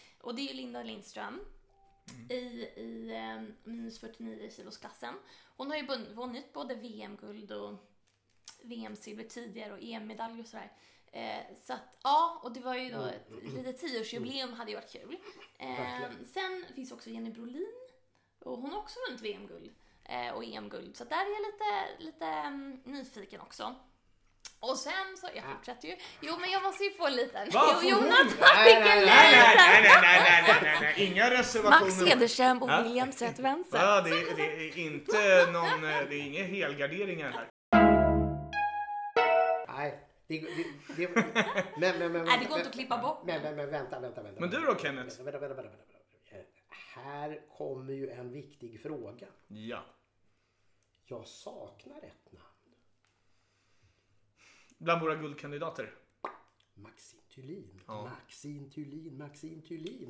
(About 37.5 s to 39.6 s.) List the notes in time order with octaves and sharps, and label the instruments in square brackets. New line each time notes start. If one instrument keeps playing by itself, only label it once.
[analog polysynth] D2 G#3 E4 [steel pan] E5 F5
[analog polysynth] G#5
[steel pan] A#4 [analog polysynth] E5 F#5 E7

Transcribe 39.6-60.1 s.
Nej, det, det, det, men, men, men, Nej, det går inte att klippa bort. Men, men, men vänta, vänta, vänta. Men du då, Kenneth? Vänta, vänta, vänta, vänta, vänta. Eh, Här kommer ju en viktig fråga. Ja. Jag saknar ett namn. Bland våra guldkandidater. Maxine Thulin. Ja. Maxine Thulin, Maxine Thulin.